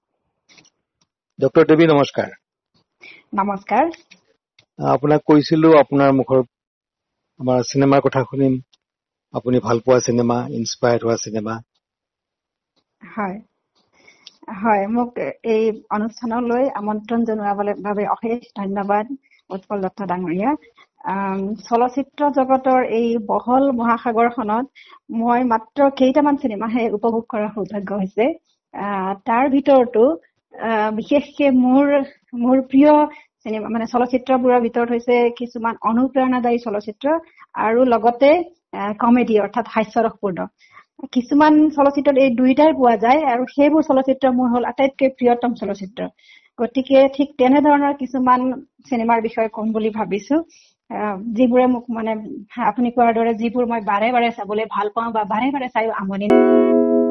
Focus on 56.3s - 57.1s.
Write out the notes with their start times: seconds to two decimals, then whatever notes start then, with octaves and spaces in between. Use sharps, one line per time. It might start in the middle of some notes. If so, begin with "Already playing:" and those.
Already playing: B3 E4 F#4 G#4 C5 E5